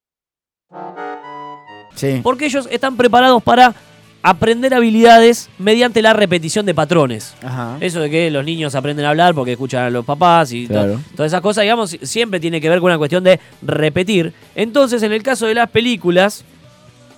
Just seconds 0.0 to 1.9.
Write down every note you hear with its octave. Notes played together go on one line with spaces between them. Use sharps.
D#3 F3 F#3
D4 G#4 A#4 F#5
D3 B5
G#2 A#5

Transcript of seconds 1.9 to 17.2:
Sí. Porque ellos están preparados para aprender habilidades mediante la repetición de patrones. Ajá. Eso de que los niños aprenden a hablar porque escuchan a los papás y to- todas esas cosas, digamos, siempre tiene que ver con una cuestión de repetir. Entonces, en el caso de las películas,